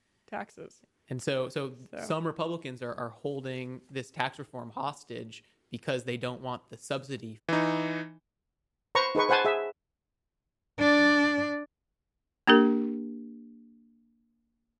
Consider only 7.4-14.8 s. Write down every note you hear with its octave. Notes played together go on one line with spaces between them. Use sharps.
E3 D#4
B4 C5 A#5 C#6
D#4 G#4 B4 C#6
B4 C5 F#5 G#5 A5
G#4 E5
D4 D5
A#3 D4 G4 A#4